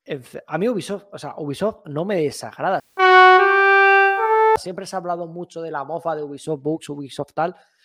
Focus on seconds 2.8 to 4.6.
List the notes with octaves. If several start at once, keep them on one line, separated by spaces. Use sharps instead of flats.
F#4
G4
A4